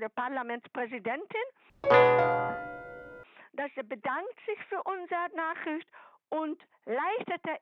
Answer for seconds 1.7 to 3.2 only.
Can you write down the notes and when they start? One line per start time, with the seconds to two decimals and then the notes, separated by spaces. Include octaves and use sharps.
1.84 C#5
1.90 B2 G#3 D4 B4
2.19 F5